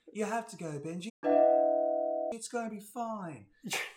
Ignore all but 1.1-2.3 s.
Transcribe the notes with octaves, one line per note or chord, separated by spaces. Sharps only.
D4 E4 B4 D#5 E5 F#5